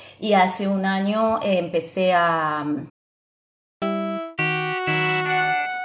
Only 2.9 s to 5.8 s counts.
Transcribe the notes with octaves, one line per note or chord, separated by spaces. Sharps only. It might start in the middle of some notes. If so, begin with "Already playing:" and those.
G3 E4
D#3 F#4 G4
D#3 F#3 E4
D4 F#5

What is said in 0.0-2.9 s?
y hace un año eh, empecé a,